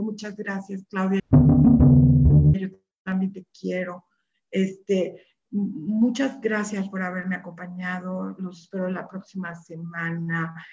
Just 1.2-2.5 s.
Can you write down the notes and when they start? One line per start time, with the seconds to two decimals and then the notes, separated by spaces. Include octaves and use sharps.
1.33 D#2 D3 B3 C#4
1.49 B3 C#4
1.64 A#3 C4
1.79 D#2 C#3 B3 C#4
2.25 D#2 D3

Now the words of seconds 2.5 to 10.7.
Yo también te quiero. Este, muchas gracias por haberme acompañado. Los espero la próxima semana,